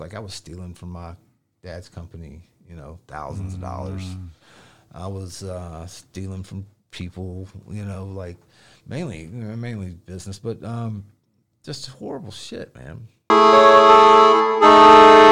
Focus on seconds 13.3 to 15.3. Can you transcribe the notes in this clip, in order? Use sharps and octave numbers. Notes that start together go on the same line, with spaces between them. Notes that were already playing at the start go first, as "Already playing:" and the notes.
Already playing: A3 E4 G#4
C#5
A4
A3 D#4 G#4 A4